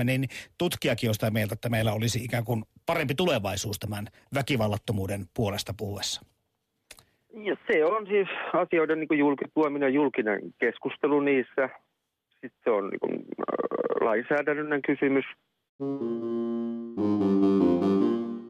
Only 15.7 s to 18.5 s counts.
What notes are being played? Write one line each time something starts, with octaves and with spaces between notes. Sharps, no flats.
C#3
A#2
A#2
G2
G#2
G2
G2
F2
G2
A#2